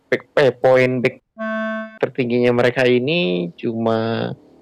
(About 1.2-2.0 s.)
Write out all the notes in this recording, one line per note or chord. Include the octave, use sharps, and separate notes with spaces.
A3